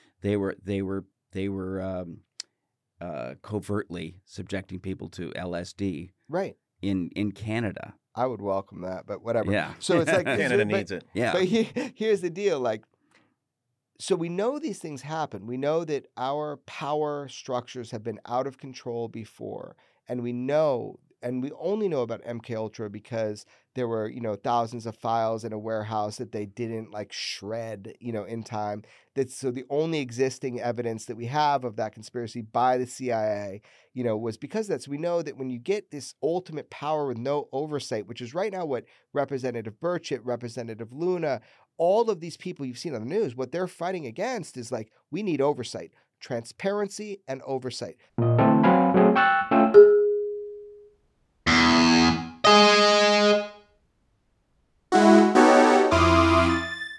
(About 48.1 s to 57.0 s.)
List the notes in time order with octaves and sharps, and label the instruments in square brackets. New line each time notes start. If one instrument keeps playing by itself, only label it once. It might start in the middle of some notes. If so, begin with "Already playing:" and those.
[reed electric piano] A#2 D#5
D3 E3 A3 C4 A4
F#3 C4 B4 F5 G#5 B5
F#3 A3 C4 G#4
G5 C#6 E6 F#6 A6
A3 C#4 F4 G5 E6
[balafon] G#4
[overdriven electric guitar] E2
G#4 D#5
[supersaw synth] G#3 E4 F#4
B3 D#4 F#4 G4 A4 C#5
F2 E4 C6 D6 D#6 F6
A6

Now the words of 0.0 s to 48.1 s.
They were they were they were um, uh, covertly subjecting people to LSD right. in in Canada. I would welcome that, but whatever. Yeah. So it's like Canada but- needs it. Yeah, But he, here's the deal like, so we know these things happen. We know that our power structures have been out of control before. And we know and we only know about MK Ultra because there were you know thousands of files in a warehouse that they didn't like shred you know in time. That's so the only existing evidence that we have of that conspiracy by the CIA, you know, was because of that. So we know that when you get this ultimate power with no oversight, which is right now what Representative Burchett, Representative Luna, all of these people you've seen on the news, what they're fighting against is like we need oversight transparency and oversight.